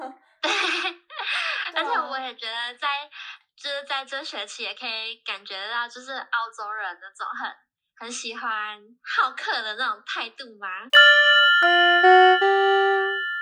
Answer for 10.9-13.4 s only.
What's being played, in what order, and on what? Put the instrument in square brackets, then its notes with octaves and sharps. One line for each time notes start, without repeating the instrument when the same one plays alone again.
[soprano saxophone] D5 [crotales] F6 A6 F#7
[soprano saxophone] F4 [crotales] F6
[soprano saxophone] F#4
G4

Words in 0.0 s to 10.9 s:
对，而且我也觉得在就是在这学期也可以感觉到，就是澳洲人那种很很喜欢好客的那种态度吗？